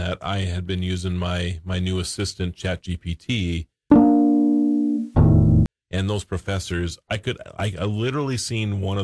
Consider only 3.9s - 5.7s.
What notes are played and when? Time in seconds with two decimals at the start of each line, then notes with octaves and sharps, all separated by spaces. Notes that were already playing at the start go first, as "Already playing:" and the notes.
3.91 A#3 B3 D4
5.16 F1 E2 A2 D#3